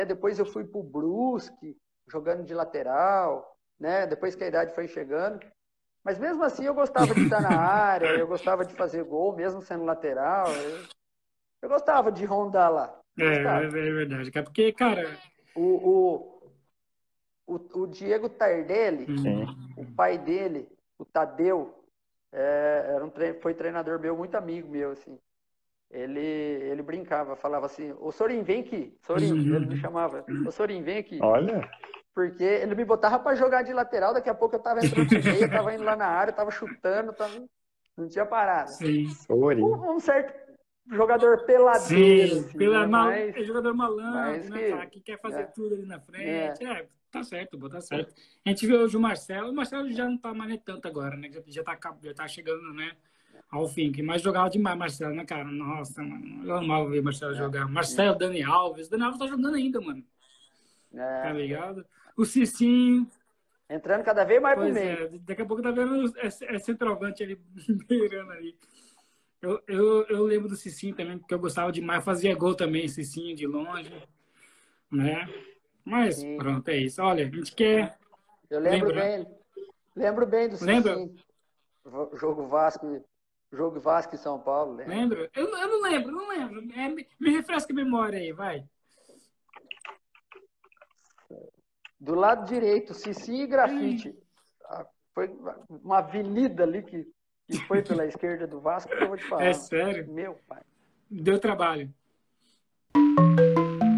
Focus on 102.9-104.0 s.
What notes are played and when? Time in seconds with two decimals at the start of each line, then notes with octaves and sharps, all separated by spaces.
102.95 D4
103.17 E3
103.38 B4
103.57 E4
103.81 A3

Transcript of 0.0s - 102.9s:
depois eu fui pro Brusque, jogando de lateral, né? Depois que a idade foi chegando. Mas mesmo assim eu gostava de estar na área, eu gostava de fazer gol, mesmo sendo lateral. Eu, eu gostava de rondar lá. É, é verdade, cara. Porque, cara. O, o, o, o Diego Tardelli, o pai dele, o Tadeu, é, era um tre... foi treinador meu, muito amigo meu, assim. Ele, ele brincava, falava assim, ô Sorin, vem aqui. Sorin, uhum. ele me chamava, ô Sorin, vem aqui. Olha. Porque ele me botava para jogar de lateral, daqui a pouco eu tava entrando no meio, tava indo lá na área, tava chutando, tava... não tinha parado. Sim. Um, um certo jogador peladeiro. Sim, assim, pela né? mal... mas, é jogador malandro, né, que, cara, que quer fazer é, tudo ali na frente. É. é. Tá certo, tá certo. A gente vê hoje o Marcelo, o Marcelo já não tá mais nem tanto agora, né? Já, já, tá, já tá chegando, né? Ao fim, que mais jogava demais Marcelo, né, cara? Nossa, mano, eu amava ver Marcelo é. jogar. Marcelo, Dani Alves, Dani Alves tá jogando ainda, mano. É. Tá ligado? O Cicinho. Entrando cada vez mais pois pro meio. É, daqui a pouco tá vendo é, é centroavante ali, beirando ali. Eu, eu, eu lembro do Cicinho também, porque eu gostava demais, fazia gol também, Cicinho de longe, né? Mas Sim. pronto, é isso. Olha, a gente quer. Eu lembro bem. Lembro bem do Cicinho. Jogo Vasco, jogo Vasco em São Paulo, lembra? Lembro? Eu, eu não lembro, não lembro. É, me, refresca a memória aí, vai. Do lado direito, Cicinho e Grafite. Ah, foi uma avenida ali que e foi pela esquerda do Vasco, que eu vou te falar. É sério? Meu pai. Deu trabalho.